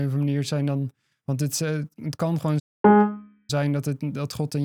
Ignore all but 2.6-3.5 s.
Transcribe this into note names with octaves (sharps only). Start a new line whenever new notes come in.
G#3